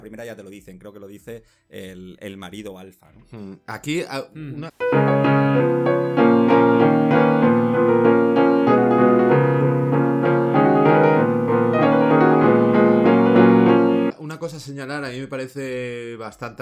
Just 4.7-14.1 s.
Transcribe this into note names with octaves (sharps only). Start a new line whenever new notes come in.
B4
C#3 G#3 C#4 A#4
C#5
C#3 G#3 C#4
F3 B3
F3 B3 C#5
A#2 F3 A#3 C#4
A#2 F3 A#3 C#4 A#4
D#3 A#3 C#4
D#3 A#3 C#4 B4
A#2 F3 B3
A#2 F3 B3 B4
A#4
F3 A#3 C#4 A#4
F3 A#3 C#4
B2 G#3 B3 G#4
F#4
F4
G#4
B2 G#3 B3 F#4
F4
F#4
C#3 F3 B3 A#4
C#3 F3 B3
C#3 F3 A#3 C#4
C#3 F3 A#3 C#4
D#3 G#3 C#4 G#4
F#4
G#4
D#3 G#3 C#4 A#4
B4
A#4
A#2 F3 B3
A#2 F3 B3 A#4
D#5
D#3 A#3 C#4 C#5
B4
A#4
D#3 A#3 C#4 G#4
F#4
G#4
A#2 F3 G#3 B3
A#2 F3 G#3 B3
A#2 F#3 A#3 C#4
B4
A#2 F#3 A#3 C#4 C#5
F3 A#3 C#4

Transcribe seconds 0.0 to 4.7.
primera ya te lo dicen, creo que lo dice el, marido alfa. Hmm. Aquí hmm.